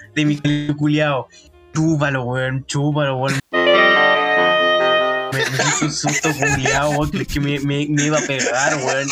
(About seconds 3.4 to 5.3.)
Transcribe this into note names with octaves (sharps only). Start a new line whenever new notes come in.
F2 D#5
D5
G3 D#5
D3
D3 D#5
F2
F2
C3
C3